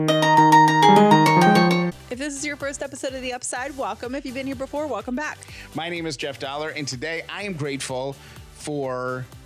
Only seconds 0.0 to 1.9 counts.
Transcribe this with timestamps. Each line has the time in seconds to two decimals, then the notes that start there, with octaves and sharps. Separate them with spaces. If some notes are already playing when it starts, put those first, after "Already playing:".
Already playing: D#3
0.08 D#5
0.22 A#5
0.37 D#3 A#5
0.52 A#5
0.68 A#5
0.82 G#4
0.89 G3
0.96 G#3 D#5
1.11 D#3 A#5
1.26 D#3 C#5
1.37 F3 G5
1.47 G#3
1.55 F3 C#5
1.71 C#5